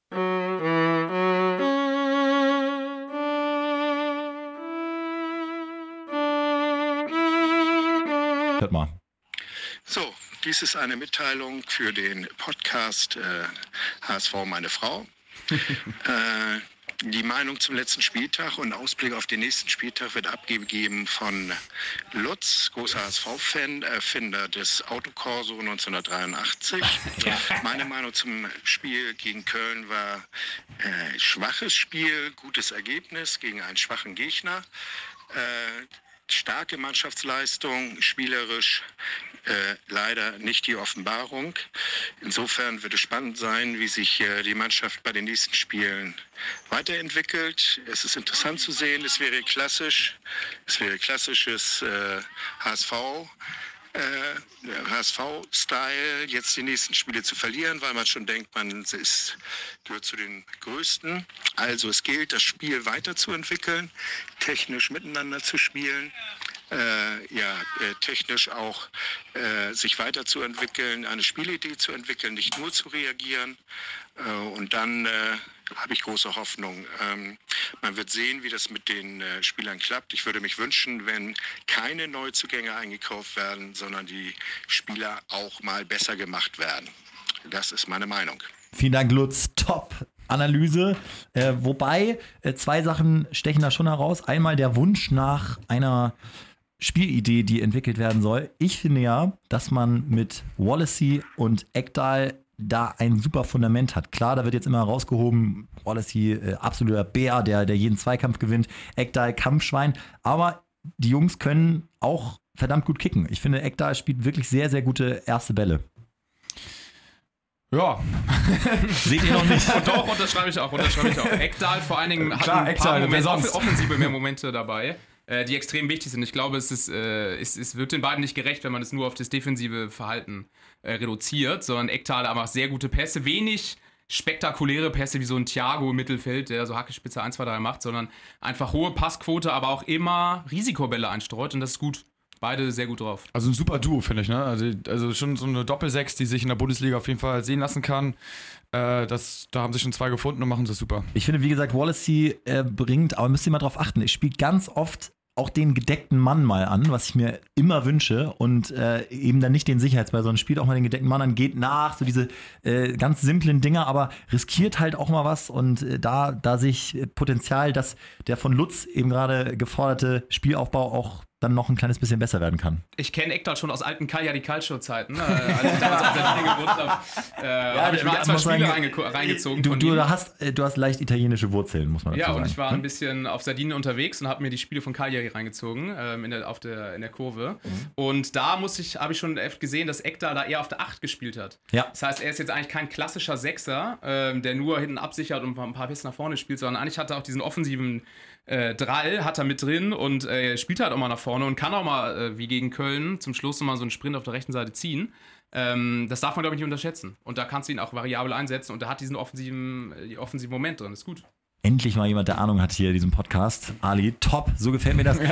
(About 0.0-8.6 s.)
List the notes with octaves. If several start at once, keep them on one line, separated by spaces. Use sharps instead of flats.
F#3
E3
F#3
C#4
D4
E4
D4
E4
D4